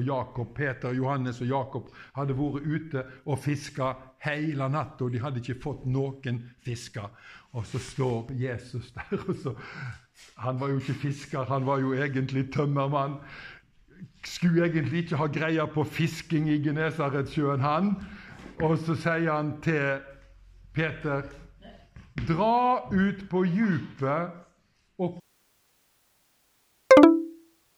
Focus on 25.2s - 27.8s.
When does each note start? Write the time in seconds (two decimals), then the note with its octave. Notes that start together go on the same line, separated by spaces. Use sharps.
26.91 C5
26.97 D4
27.03 E4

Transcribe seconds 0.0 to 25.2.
Jakob. Peter, Johannes og Jakob hadde vært ute og fiska hele natta, de hadde ikke fått noen fisker. Og så står Jesus der. og så, Han var jo ikke fisker, han var jo egentlig tømmermann. Skulle egentlig ikke ha greie på fisking i Genesaretsjøen, han. Og så sier han til Peter Dra ut på djupet og